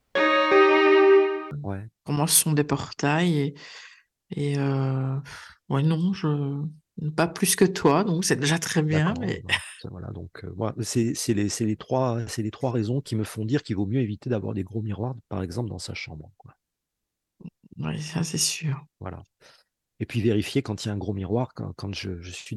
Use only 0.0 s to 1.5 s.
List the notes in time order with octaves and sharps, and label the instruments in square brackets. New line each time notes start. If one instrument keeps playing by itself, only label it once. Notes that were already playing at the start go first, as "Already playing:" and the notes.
[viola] D#4 [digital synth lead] C#5
[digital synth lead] G4